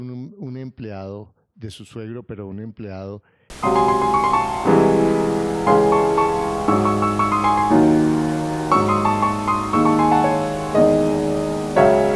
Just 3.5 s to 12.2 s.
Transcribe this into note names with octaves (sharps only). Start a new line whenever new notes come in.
C#2 C3 F#3 C6 D#6
G#5 C6
G#5 C6
G#5 C6
C#6
C6
A5 C#6
C2 C3 E3 G#3
C#2 C#3 E3 G#3 G#5 C6
A5 C#6
A5 C#6
G#2 F#3 C#6 E6
C#6 E6
C#6 E6
C#6 E6
C6 D#6
G#5 C6
G#5 C6
D#2 D#3 F#3
G#2 F#3 C#6 E6
C6 D#6
A5 C#6
A5 C#6
C6 D#6
D#2 D#3 G#3 C#6 E6
A5 C#6
G#5 C6
F#5 A5
C#5
E2 D#3 G#3 D#5
C#2 C#3 F#3 C#5 E5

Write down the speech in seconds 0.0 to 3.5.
un, empleado de su suegro, pero un empleado,